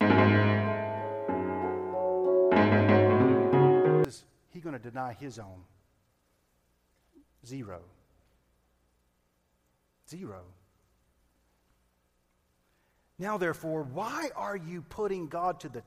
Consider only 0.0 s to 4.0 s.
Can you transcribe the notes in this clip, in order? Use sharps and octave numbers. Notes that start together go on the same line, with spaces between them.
G#2 C4
F#2
G#2
E4 G#4
A3
C#4 G#4 D#5
F#2 D#4
F#4 A4 C5
F#3
C#4 E4
F#2
G#2 G#3
G#2
G#2 C#4 F#4
A2
C3 G#3
C#3 D#4 F#4
D#3 G#3